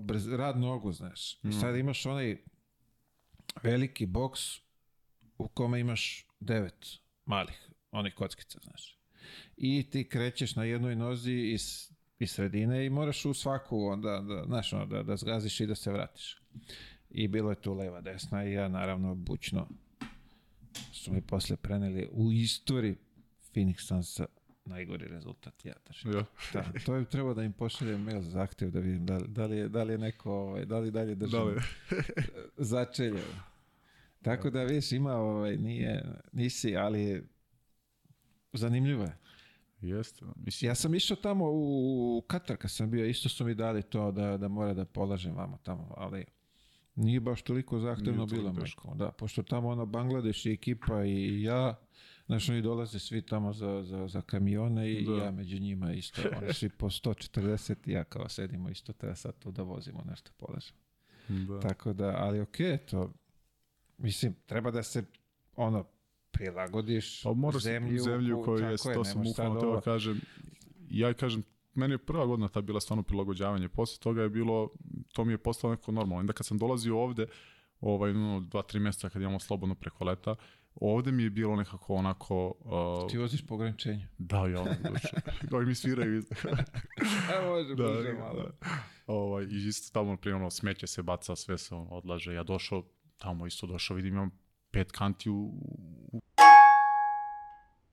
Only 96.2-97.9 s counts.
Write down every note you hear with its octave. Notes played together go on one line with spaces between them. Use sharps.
G#5 A5 C#6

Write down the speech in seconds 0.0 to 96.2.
brz, rad nogu, znaš. I mm. sad imaš onaj veliki boks u kome imaš devet malih, onih kockica, znaš. I ti krećeš na jednoj nozi i iz sredine i moraš u svaku onda, da, znaš, ono, da, da zgaziš i da se vratiš. I bilo je tu leva, desna i ja naravno bučno su mi posle preneli u istoriji Phoenix Sunsa najgori rezultat ja držim. Ja. da, to je trebao da im pošaljem mail za zahtev da vidim da, da, li, je, da li je neko, ovaj, da li dalje držim da li? začelje. Tako da viš ima, ovaj, nije, nisi, ali zanimljivo je. Jeste. Mislim... Ja sam išao tamo u Katar kad sam bio, isto su mi dali to da, da mora da polažem vamo tamo, ali nije baš toliko zahtevno bilo. Teško. Da, pošto tamo ono Bangladeš i ekipa i ja, znaš, oni dolaze svi tamo za, za, za kamione i da. ja među njima isto. Oni svi po 140 i ja kao sedimo isto, treba sad tu da vozimo nešto polažem. Da. Tako da, ali okej, okay, to, mislim, treba da se ono, prilagodiš pa moraš zemlju, zemlju koju je, to sam ukvalno teo kažem. Ja kažem, meni je prva godina ta bila stvarno prilagođavanje. Posle toga je bilo, to mi je postalo neko normalno. Onda kad sam dolazio ovde, ovaj, no, dva, tri mjeseca kad imamo slobodno preko leta, ovde mi je bilo nekako onako... Uh, Ti voziš po ograničenju? Da, ja ono duše. Ovi mi sviraju. A može, da, može malo. Da. Ovaj, I isto tamo, primjer, ono, smeće se baca, sve se on odlaže. Ja došao, tamo isto došao, vidim, imam pet kanti u, u